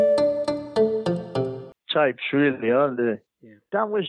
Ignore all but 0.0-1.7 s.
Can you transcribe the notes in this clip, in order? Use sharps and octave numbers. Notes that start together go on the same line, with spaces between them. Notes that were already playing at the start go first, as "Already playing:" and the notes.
Already playing: A3 D5
D4
D4
A3
F3
C3